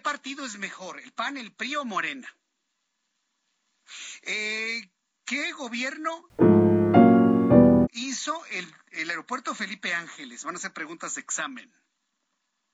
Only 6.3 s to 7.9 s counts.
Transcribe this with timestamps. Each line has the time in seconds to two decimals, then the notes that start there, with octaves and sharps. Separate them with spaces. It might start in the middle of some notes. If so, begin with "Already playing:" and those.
6.39 G#2 F3 A3
6.94 A#2 F#3 A#3 C#4 F5
7.50 E2 B2 G3 B3 D5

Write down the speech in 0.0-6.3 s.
partido es mejor, el PAN, el PRI o Morena? Eh, ¿Qué gobierno